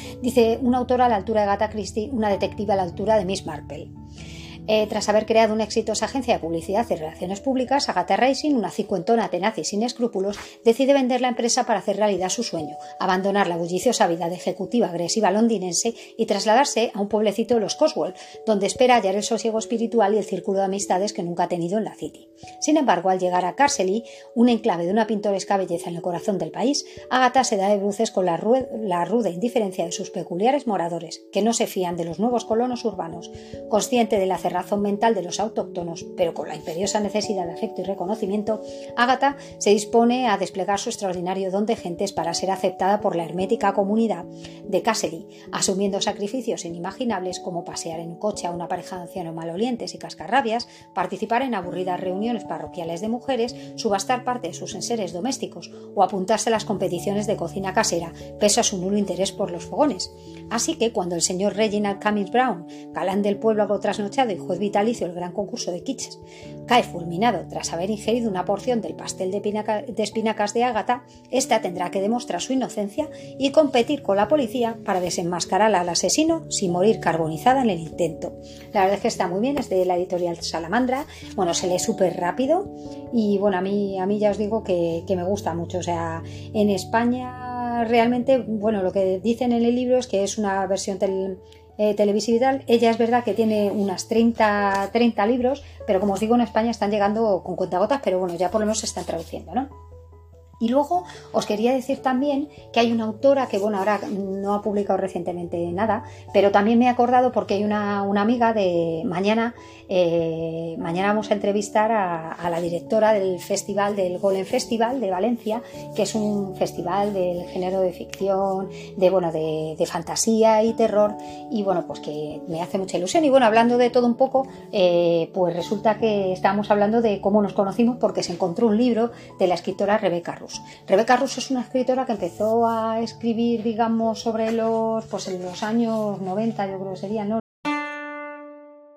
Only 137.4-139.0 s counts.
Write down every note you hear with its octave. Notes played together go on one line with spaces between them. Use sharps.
D4